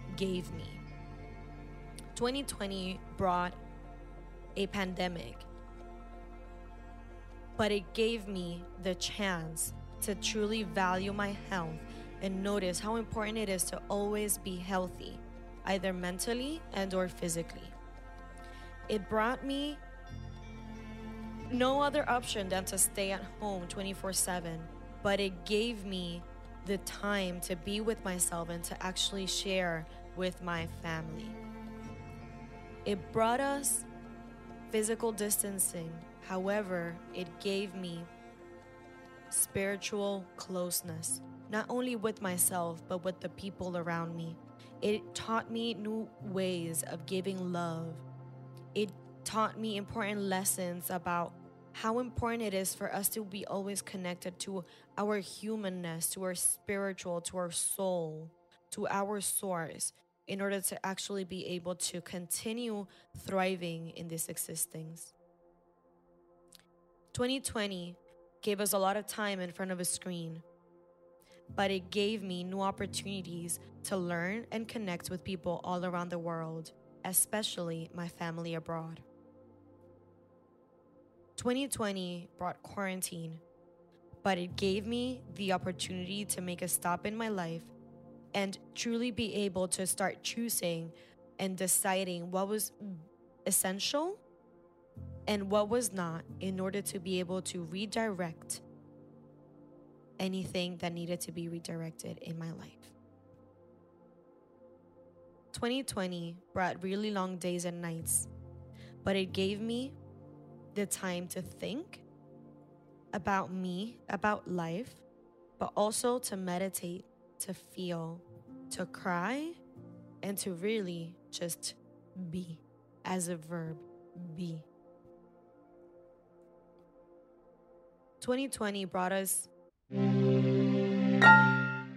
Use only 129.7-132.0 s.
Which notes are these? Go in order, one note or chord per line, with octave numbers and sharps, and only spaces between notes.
C3 G3 C4
A5 F6 A#6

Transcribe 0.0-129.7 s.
gave me. 2020 brought a pandemic, but it gave me the chance to truly value my health and notice how important it is to always be healthy, either mentally and or physically. It brought me no other option than to stay at home 24/7, but it gave me the time to be with myself and to actually share with my family. It brought us physical distancing. However, it gave me spiritual closeness not only with myself, but with the people around me. It taught me new ways of giving love. It taught me important lessons about how important it is for us to be always connected to our humanness, to our spiritual, to our soul, to our source, in order to actually be able to continue thriving in this existence. 2020 gave us a lot of time in front of a screen but it gave me new opportunities to learn and connect with people all around the world, especially my family abroad. 2020 brought quarantine, but it gave me the opportunity to make a stop in my life and truly be able to start choosing and deciding what was essential and what was not in order to be able to redirect anything that needed to be redirected in my life. 2020 brought really long days and nights, but it gave me the time to think about me, about life, but also to meditate, to feel, to cry, and to really just be as a verb be. 2020 brought us